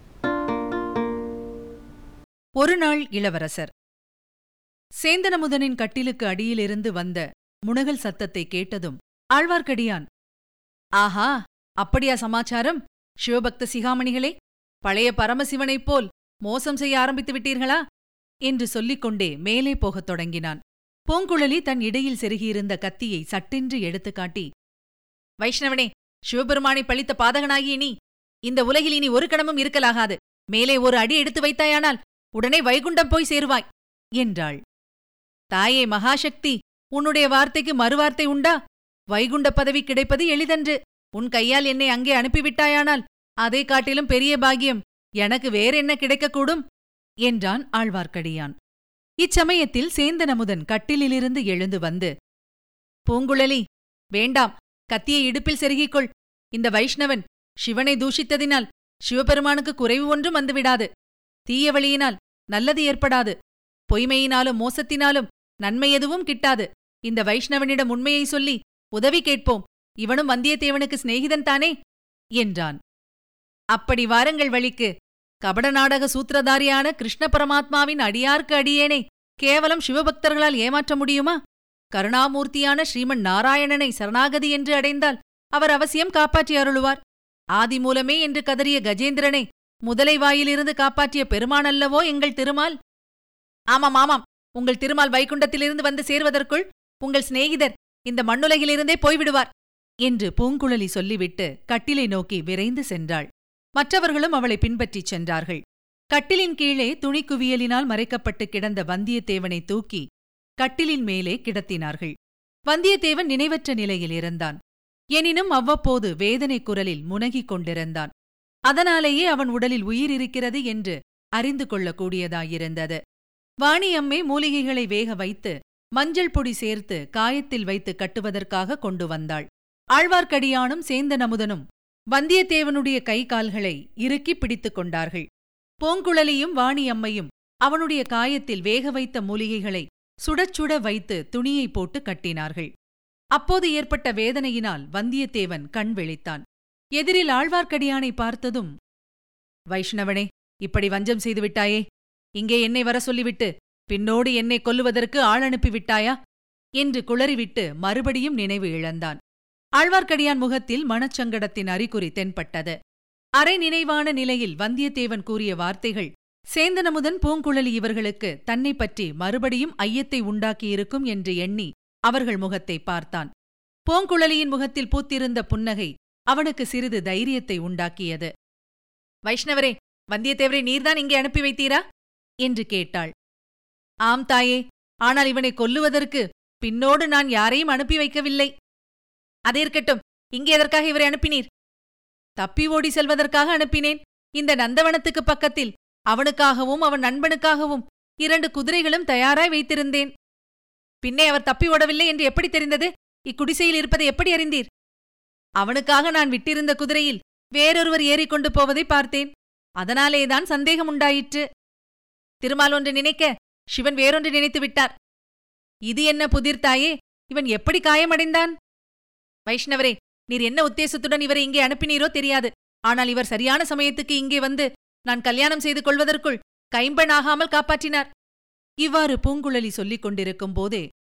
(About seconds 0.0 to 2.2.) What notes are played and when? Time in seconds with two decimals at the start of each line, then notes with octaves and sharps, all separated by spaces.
0.24 D4 F4
0.48 A#3
0.72 F4
0.96 A#3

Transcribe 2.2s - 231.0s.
ஒரு நாள் இளவரசர். சேந்தனமுதனின் கட்டிலுக்கு அடியிலிருந்து வந்த முனகல் சத்தத்தை கேட்டதும் ஆழ்வார்க்கடியான் ஆஹா அப்படியா சமாச்சாரம்? சிவபக்த சிகாமணிகளே பழைய பரமசிவனைப் போல் மோசம் செய்ய ஆரம்பித்து விட்டீர்களா? என்று சொல்லிக் கொண்டே மேலே போகத் தொடங்கினான். பூங்குழலி தன் இடையில் செருகியிருந்த கத்தியை சட்டென்று எடுத்துக் காட்டி வைஷ்ணவனே சிவபெருமானை பழித்த பாதகனாகிய நீ இந்த உலகில் இனி ஒரு கணமும் இருக்கலாகாது. மேலே ஒரு அடி எடுத்து வைத்தாயானால் உடனே வைகுண்டம் போய் சேருவாய் என்றாள். தாயே மகாசக்தி உன்னுடைய வார்த்தைக்கு மறுவார்த்தை உண்டா? வைகுண்ட பதவி கிடைப்பது எளிதன்று. உன் கையால் என்னை அங்கே அனுப்பிவிட்டாயானால் அதை காட்டிலும் பெரிய பாக்கியம். எனக்கு வேறென்ன கிடைக்கக்கூடும்? என்றான் ஆழ்வார்க்கடியான். இச்சமயத்தில் சேந்தனமுதன் கட்டிலிலிருந்து எழுந்து வந்து பூங்குழலி வேண்டாம். கத்தியை இடுப்பில் செருகிக்கொள். இந்த வைஷ்ணவன் சிவனை தூஷித்ததினால் சிவபெருமானுக்கு குறைவு ஒன்றும் வந்துவிடாது. தீய வழியினால் நல்லது ஏற்படாது. பொய்மையினாலும் மோசத்தினாலும் நன்மை எதுவும் கிட்டாது. இந்த வைஷ்ணவனிடம் உண்மையை சொல்லி உதவி கேட்போம். இவனும் வந்தியத்தேவனுக்கு சிநேகிதன் தானே? என்றான். அப்படி வாருங்கள் வழிக்கு. கபட நாடக சூத்திரதாரியான கிருஷ்ண பரமாத்மாவின் அடியார்க்கு அடியேனே கேவலம் சிவபக்தர்களால் ஏமாற்ற முடியுமா? கருணாமூர்த்தியான ஸ்ரீமன் நாராயணனை சரணாகதி என்று அடைந்தால் அவர் அவசியம் காப்பாற்றி அருளுவார். ஆதி மூலமே என்று கதறிய கஜேந்திரனை முதலை வாயிலிருந்து காப்பாற்றிய பெருமானல்லவோ எங்கள் திருமால்? ஆமாம் ஆமாம். உங்கள் திருமால் வைகுண்டத்திலிருந்து வந்து சேர்வதற்குள் உங்கள் சிநேகிதர் இந்த மண்ணுலகிலிருந்தே போய்விடுவார் என்று பூங்குழலி சொல்லிவிட்டு கட்டிலை நோக்கி விரைந்து சென்றாள். மற்றவர்களும் அவளை பின்பற்றிச் சென்றார்கள். கட்டிலின் கீழே துணிக்குவியலினால் மறைக்கப்பட்டு கிடந்த வந்தியத்தேவனை தூக்கி கட்டிலின் மேலே கிடத்தினார்கள். வந்தியத்தேவன் நினைவற்ற நிலையில் இருந்தான். எனினும் அவ்வப்போது வேதனை குரலில் முனகிக் கொண்டிருந்தான். அதனாலேயே அவன் உடலில் உயிர் இருக்கிறது என்று அறிந்து கொள்ளக்கூடியதாயிருந்தது. வாணியம்மே மூலிகைகளை வேக வைத்து மஞ்சள் பொடி சேர்த்து காயத்தில் வைத்து கட்டுவதற்காக கொண்டு வந்தாள். ஆழ்வார்க்கடியானும் சேந்தனமுதனும் வந்தியத்தேவனுடைய கை கால்களை இறுக்கிப் பிடித்துக் கொண்டார்கள். பூங்குழலியும் வாணியம்மையும் அவனுடைய காயத்தில் வேக வைத்த மூலிகைகளை சுடச் சுட வைத்து துணியை போட்டு கட்டினார்கள். அப்போது ஏற்பட்ட வேதனையினால் வந்தியத்தேவன் கண் விழித்தான். எதிரில் ஆழ்வார்க்கடியானை பார்த்ததும் வைஷ்ணவனே இப்படி வஞ்சம் செய்துவிட்டாயே இங்கே என்னை வர சொல்லிவிட்டு பின்னோடு என்னை கொல்லுவதற்கு ஆள் அனுப்பிவிட்டாயா? என்று குளறிவிட்டு மறுபடியும் நினைவு இழந்தான். ஆழ்வார்க்கடியான் முகத்தில் மனச்சங்கடத்தின் அறிகுறி தென்பட்டது. அரை நினைவான நிலையில் வந்தியத்தேவன் கூறிய வார்த்தைகள் சேந்தனமுதன் பூங்குழலி இவர்களுக்கு தன்னை பற்றி மறுபடியும் ஐயத்தை உண்டாக்கியிருக்கும் என்று எண்ணி அவர்கள் முகத்தை பார்த்தான். பூங்குழலியின் முகத்தில் பூத்திருந்த புன்னகை அவனுக்கு சிறிது தைரியத்தை உண்டாக்கியது. வைஷ்ணவரே வந்தியத்தேவரை நீர்தான் இங்கே அனுப்பி வைத்தீரா? என்று கேட்டாள். ஆம் தாயே ஆனால் இவனை கொல்லுவதற்கு பின்னோடு நான் யாரையும் அனுப்பி வைக்கவில்லை. அதே இருக்கட்டும் இங்கே எதற்காக இவரை அனுப்பினீர்? தப்பி ஓடி செல்வதற்காக அனுப்பினேன். இந்த நந்தவனத்துக்கு பக்கத்தில் அவனுக்காகவும் அவன் நண்பனுக்காகவும் இரண்டு குதிரைகளும் தயாராய் வைத்திருந்தேன். பின்னே அவர் தப்பி ஓடவில்லை என்று எப்படி தெரிந்தது? இக்குடிசையில் இருப்பதை எப்படி அறிந்தீர்? அவனுக்காக நான் விட்டிருந்த குதிரையில் வேறொருவர் ஏறிக்கொண்டு போவதை பார்த்தேன். அதனாலேதான் சந்தேகம் உண்டாயிற்று. திருமால் ஒன்று நினைக்க சிவன் வேறொன்று நினைத்து விட்டார். இது என்ன புதிர்த்தாயே இவன் எப்படி காயமடைந்தான்? வைஷ்ணவரே நீர் என்ன உத்தேசத்துடன் இவரை இங்கே அனுப்பினீரோ தெரியாது. ஆனால் இவர் சரியான சமயத்துக்கு இங்கே வந்து நான் கல்யாணம் செய்து கொள்வதற்குள் கைம்பெணாகாமல் காப்பாற்றினார். இவ்வாறு பூங்குழலி சொல்லிக் கொண்டிருக்கும் போதே